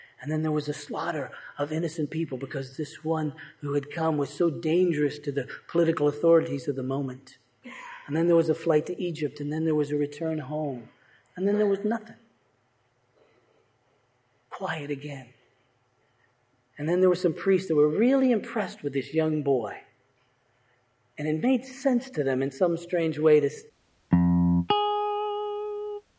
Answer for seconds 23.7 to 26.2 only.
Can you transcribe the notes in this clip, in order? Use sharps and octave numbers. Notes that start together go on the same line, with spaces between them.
F2
G#4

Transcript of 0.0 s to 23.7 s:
And then there was a slaughter of innocent people because this one who had come was so dangerous to the political authorities of the moment. And then there was a flight to Egypt, and then there was a return home. And then there was nothing. Quiet again. And then there were some priests that were really impressed with this young boy. And it made sense to them in some strange way to